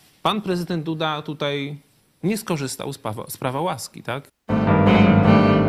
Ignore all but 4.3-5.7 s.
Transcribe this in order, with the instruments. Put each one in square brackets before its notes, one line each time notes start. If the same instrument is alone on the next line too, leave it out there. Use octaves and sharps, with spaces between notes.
[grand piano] G#1 [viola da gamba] G3 A3
[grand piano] G2 D#3
[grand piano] G#1 [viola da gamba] F#3 G#3
[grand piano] G2 D#3
[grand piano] G#1 [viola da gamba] G3 A3
[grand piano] D#3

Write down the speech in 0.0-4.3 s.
pan prezydent Duda tutaj nie skorzystał z prawa, z prawa łaski, tak?